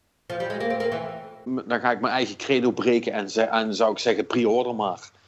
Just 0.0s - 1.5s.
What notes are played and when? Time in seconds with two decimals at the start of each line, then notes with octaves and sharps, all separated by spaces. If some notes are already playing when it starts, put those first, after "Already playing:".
0.30 F3
0.40 G3
0.50 G#3
0.60 A#3
0.70 C4
0.80 A#3
0.92 E3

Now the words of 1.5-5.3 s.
dan ga ik mijn eigen credo breken en, ze, en zou ik zeggen, pre-order maar.